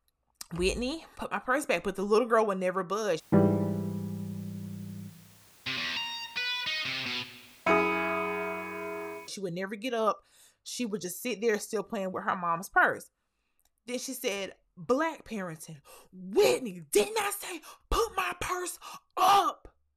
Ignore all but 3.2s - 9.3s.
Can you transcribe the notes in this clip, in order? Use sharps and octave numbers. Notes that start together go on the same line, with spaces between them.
G#2 E3 G3
C3
E2
A#5
B4
D#4
C3
B2
F#2 E4 G#4 E5 B5 D#6 C#7 D#7